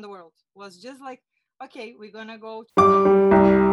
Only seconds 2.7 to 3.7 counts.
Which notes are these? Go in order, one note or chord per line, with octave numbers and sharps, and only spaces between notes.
G3 D6
G3
C2